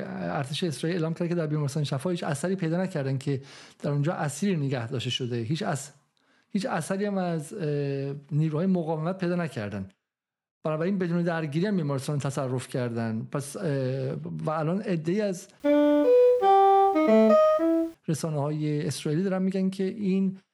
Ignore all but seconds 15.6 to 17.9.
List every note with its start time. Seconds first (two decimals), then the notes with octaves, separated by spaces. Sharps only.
15.65 D4
16.04 B4
16.42 G4
16.95 D#4
17.07 A3
17.29 D#5
17.59 E4